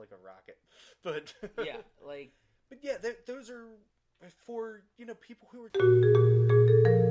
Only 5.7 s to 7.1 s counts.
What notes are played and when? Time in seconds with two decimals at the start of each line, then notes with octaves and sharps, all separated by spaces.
5.75 G4
5.80 A#2 F#4
6.03 G#4
6.15 A#2 G4
6.49 A#2 G#4
6.68 A4
6.85 F3 A#4